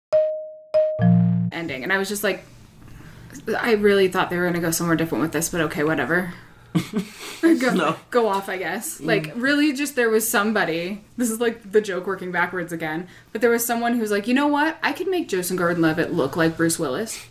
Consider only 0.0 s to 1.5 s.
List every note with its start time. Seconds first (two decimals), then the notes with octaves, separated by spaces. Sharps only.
0.13 D#5
0.74 D#5
0.99 A#2 F3